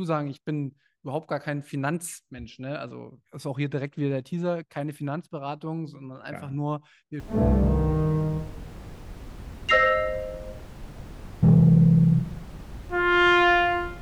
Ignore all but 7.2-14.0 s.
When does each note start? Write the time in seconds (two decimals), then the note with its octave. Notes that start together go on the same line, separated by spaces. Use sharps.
7.31 C2 G2 A3
7.62 D#3
9.69 C5 D#5 E6 A#6 C7 F7
11.43 C3 E3 F#3 G#3
12.92 F4